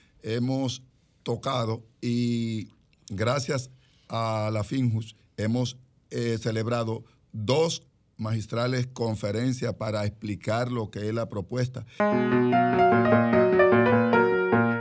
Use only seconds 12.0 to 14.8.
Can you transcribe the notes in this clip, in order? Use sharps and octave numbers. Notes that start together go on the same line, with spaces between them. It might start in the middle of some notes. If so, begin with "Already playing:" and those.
Already playing: G#3
B2
B2
F#3 F5
F#3
F5
A#2
D#5
A#2
F#3 D#5
F#3
D5
A#2
B4
A#2
F#3 A#4
F#3
A#2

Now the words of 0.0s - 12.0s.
hemos tocado y gracias a la FINJUS hemos eh, celebrado dos magistrales conferencias para explicar lo que es la propuesta.